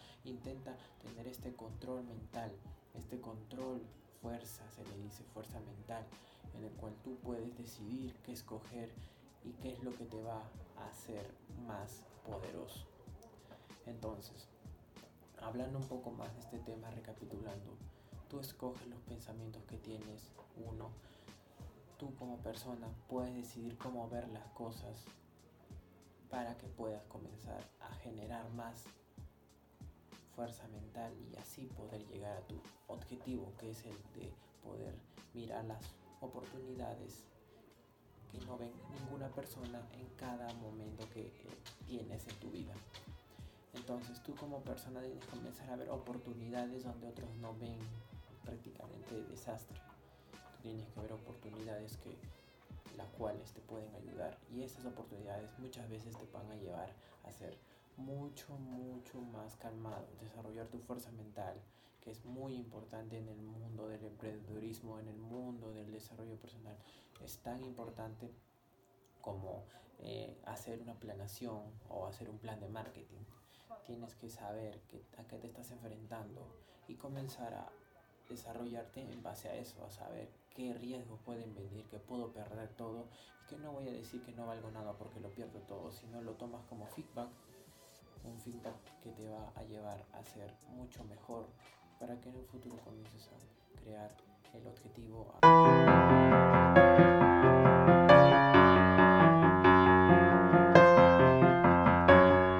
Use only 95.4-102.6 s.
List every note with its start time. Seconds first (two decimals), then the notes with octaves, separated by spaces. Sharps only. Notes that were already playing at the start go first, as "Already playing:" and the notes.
95.43 E3 B4
95.65 C3
95.87 F2
96.09 C3
96.32 F2
96.54 F2
96.76 F3 C#5
96.98 F3
97.21 F2
97.42 C3
97.65 F2
97.87 F3
98.09 C#3 D5
98.31 C#3
98.54 F#2
98.76 F#2
98.98 F#2
99.20 E3
99.42 F#2
99.64 F#2
99.86 F#2
100.09 F3
100.31 F#2
100.53 F3
100.75 F3 C5
100.97 F2
101.19 C3
101.42 F3
101.64 F2
101.86 F2
102.08 F#2 C#5
102.30 F#2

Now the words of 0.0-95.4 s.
Intenta tener este control mental, este control fuerza, se le dice fuerza mental, en el cual tú puedes decidir qué escoger y qué es lo que te va a hacer más poderoso. Entonces, hablando un poco más de este tema, recapitulando, tú escoges los pensamientos que tienes, uno, tú como persona puedes decidir cómo ver las cosas para que puedas comenzar a generar más fuerza mental y así poder llegar a tu objetivo que es el de poder mirar las oportunidades que no ven ninguna persona en cada momento que eh, tienes en tu vida. Entonces tú como persona tienes que comenzar a ver oportunidades donde otros no ven prácticamente desastre. Tú tienes que ver oportunidades que las cuales te pueden ayudar. Y esas oportunidades muchas veces te van a llevar a ser mucho mucho más calmado desarrollar tu fuerza mental que es muy importante en el mundo del emprendedurismo en el mundo del desarrollo personal. Es tan importante como eh, hacer una planación o hacer un plan de marketing tienes que saber que, a qué te estás enfrentando y comenzar a desarrollarte en base a eso, a saber qué riesgos pueden venir, que puedo perder todo y que no voy a decir que no valgo nada porque lo pierdo todo, sino lo tomas como feedback un feedback que te va a llevar a ser mucho mejor para que en el futuro comiences a crear el objetivo